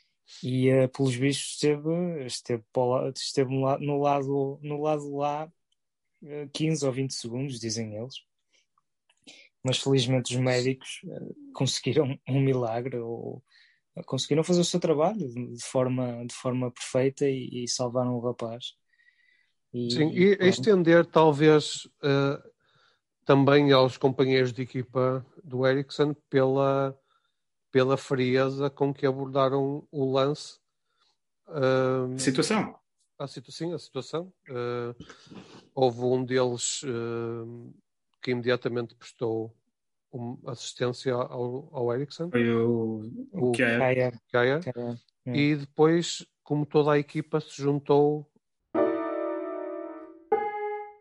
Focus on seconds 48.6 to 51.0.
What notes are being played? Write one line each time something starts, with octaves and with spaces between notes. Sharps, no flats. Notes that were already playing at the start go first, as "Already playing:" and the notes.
D#4 E4 F#4 A4 D5
G#4